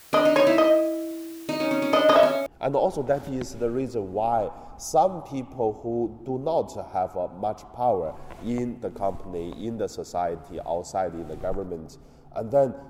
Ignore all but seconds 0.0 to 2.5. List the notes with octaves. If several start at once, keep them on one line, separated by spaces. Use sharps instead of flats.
D4 D#5
D#4
D#4 C#5
E4
D#5
D#4
C#4
C#4
C#4
D4 D#5
C#4 D#5
E5
C#4